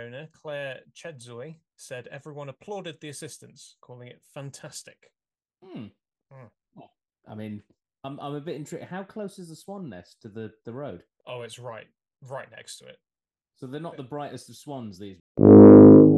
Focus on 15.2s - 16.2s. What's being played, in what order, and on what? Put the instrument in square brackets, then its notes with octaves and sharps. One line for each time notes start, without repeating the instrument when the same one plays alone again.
[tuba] G#1